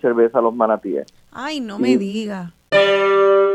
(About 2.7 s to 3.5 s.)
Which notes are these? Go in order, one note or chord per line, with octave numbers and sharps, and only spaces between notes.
G3 D5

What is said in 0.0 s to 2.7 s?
cerveza a los manatíes. Ay, no me diga.